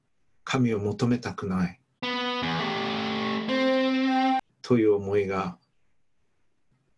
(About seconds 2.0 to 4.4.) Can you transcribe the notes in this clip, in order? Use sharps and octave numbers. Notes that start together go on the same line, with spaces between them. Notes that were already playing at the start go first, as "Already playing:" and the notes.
B3
E2
A3 G4
C4 C5
G5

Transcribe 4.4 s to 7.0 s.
という思いが